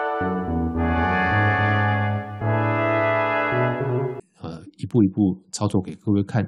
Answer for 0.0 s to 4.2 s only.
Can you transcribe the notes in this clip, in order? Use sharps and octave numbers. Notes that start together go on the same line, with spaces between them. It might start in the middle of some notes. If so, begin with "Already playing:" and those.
Already playing: E4 A4 D5 F#5
F#2
E2
E2 A3 C#4 G#4 D5 F#5
E2
F#2
G#2
G#2
A2 A3 D4 G#4 B4 E5
B2
C#3
B2
C#3